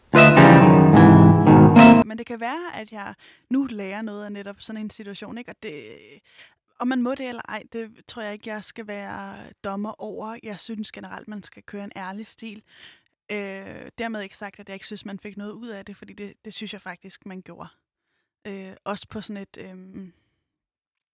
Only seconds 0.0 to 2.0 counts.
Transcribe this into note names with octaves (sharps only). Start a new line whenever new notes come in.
D2 F4 B4 D#5 E5
C#3 E3 F3 G3 D#4
F#2 D#3
G#2 C3 E3
G#2 B2 D#3
A#3 C4 D#5 E5